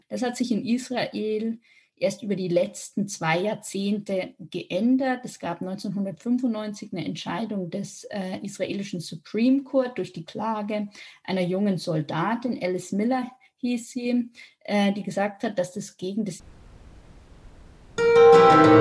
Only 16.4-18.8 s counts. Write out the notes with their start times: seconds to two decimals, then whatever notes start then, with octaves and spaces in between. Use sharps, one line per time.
17.98 A#4
18.15 C4
18.32 C4 C#4 E4 G4 B4 C#5
18.50 C3 D#3
18.64 A2